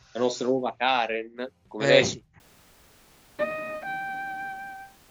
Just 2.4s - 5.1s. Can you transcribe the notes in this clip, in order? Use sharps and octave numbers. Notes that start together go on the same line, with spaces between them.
D#5
G5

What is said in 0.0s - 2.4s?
La nostra nuova Karen, come Eh, lei sì.